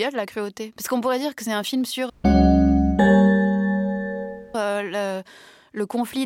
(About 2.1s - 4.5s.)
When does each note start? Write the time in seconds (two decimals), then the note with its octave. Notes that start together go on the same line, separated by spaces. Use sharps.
2.24 C#2 F#3 G#3 C#4 D#5 F#5
2.99 G3 A#3 A#4 C#5 G#5 A6